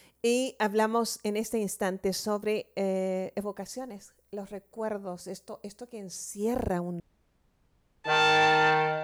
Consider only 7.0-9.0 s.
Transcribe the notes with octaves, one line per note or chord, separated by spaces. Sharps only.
D#3 A5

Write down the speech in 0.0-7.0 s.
Y hablamos en este instante sobre eh, evocaciones, los recuerdos, esto, esto que encierra un